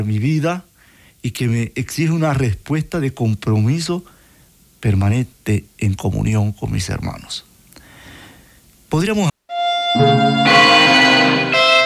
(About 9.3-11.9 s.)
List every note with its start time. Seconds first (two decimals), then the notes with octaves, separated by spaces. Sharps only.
9.53 F5
9.95 A2 C#3
10.46 D#3 C4 B4 C#6 B6
10.86 C3 D#3
11.53 C5 E5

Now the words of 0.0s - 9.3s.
mi vida y que me exige una respuesta de compromiso permanente en comunión con mis hermanos. Podríamos